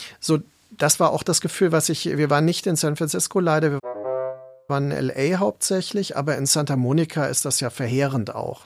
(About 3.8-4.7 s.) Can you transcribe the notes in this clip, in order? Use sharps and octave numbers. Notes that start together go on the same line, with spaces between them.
B2
G#2
C3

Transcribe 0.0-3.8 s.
So das war auch das Gefühl, was ich, wir waren nicht in San Francisco leider, wir